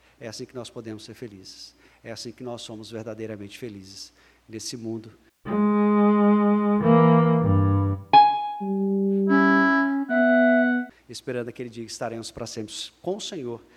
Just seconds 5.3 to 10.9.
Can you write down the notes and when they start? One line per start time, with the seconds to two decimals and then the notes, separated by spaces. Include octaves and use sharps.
5.47 G#3
6.80 E3 A#3
7.42 G2
8.13 G#5
8.62 G3
9.29 C#4 E4
10.10 B3 E5 F#5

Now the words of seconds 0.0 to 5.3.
É assim que nós podemos ser felizes. É assim que nós somos verdadeiramente felizes nesse mundo,